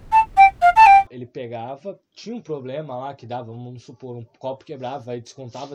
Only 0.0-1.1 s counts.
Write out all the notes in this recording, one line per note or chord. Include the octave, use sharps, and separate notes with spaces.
A5
G5
F5
A5
G5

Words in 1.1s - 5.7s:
Ele pegava, tinha um problema lá que dava, vamos supor, um copo quebrava, aí descontava